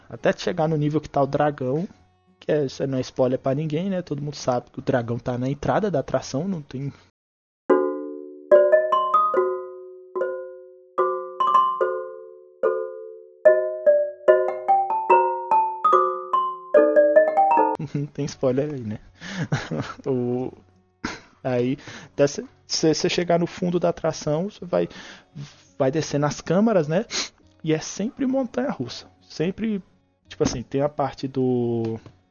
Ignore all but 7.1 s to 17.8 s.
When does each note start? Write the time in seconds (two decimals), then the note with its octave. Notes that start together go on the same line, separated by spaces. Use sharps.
7.70 D4 F#4 A4 C5
8.51 F#4 C5 D5
8.72 D#5
8.92 C6
9.14 D#6
9.34 F#4 C5
10.16 F#4
10.21 C5
10.98 F#4 C5 D6
11.40 C6
11.47 D6
11.54 C6
11.81 F#4 A4 C5
12.63 F#4 A4 C5
13.45 F#4 C5 D#5
13.86 D5
14.28 F#4 C5 D#5
14.48 F#5
14.68 G5
14.90 A5
15.10 F#4 C5 A#5
15.51 A5
15.84 D#6
15.93 F#4 C5 D6
16.33 C6
16.74 D#4 A4 C5 D5
16.96 D5
17.16 D#5
17.28 F#5
17.37 G5
17.51 A#5
17.57 D#4 A4 C5 A5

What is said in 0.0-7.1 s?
Até chegar no nível que tá o dragão, que é, isso não é spoiler para ninguém, né? Todo mundo sabe que o dragão tá na entrada da atração, não tem,